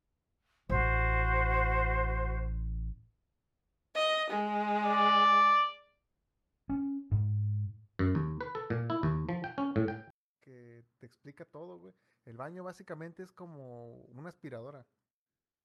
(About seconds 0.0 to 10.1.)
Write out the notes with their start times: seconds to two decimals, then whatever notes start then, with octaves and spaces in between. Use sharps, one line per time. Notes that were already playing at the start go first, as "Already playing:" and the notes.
0.69 A1 F#4 C5
3.95 D#5
4.30 G#3
4.85 D5
6.69 C#4
7.11 G#2
7.99 F#2
8.15 D#2
8.41 B4
8.55 A4
8.70 A#2
8.90 E4
9.03 D#2
9.29 F3
9.44 G5
9.58 C#4
9.76 A2
9.88 G5